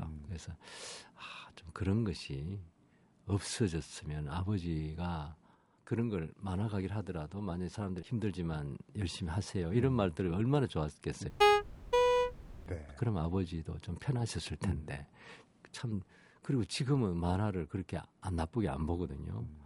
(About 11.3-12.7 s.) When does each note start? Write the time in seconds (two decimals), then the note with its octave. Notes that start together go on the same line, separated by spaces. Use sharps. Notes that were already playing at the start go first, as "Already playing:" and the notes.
11.41 G#4
11.93 B4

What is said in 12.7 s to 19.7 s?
네. 그럼 아버지도 좀 편하셨을 텐데 참 그리고 지금은 만화를 그렇게 안 나쁘게 안 보거든요.